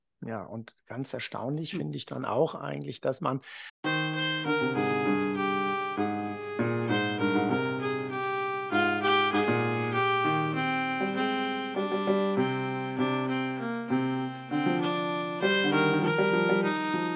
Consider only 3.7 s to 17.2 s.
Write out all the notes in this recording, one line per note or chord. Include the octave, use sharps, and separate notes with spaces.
D#3 C5
C5
D3 A#4
C3
G#2 G#4
G2
G4
G#2 G#4
A#2
G#2 C5
G2 A#4
G#2
C3 A#4
G#4
G4
G#2 F4
G4
G#2 G#4
A#2
G4
D#3
C4
G3
G#3 C4
G3 D4
G3
G3
C3 C4
C3 D4
C4
A#3
C3 C4
D3 C4
F3
D4
G3 C5
D3
D#3 A#4
D#3
F3 A#4
G3
F3
G3
D#4
F3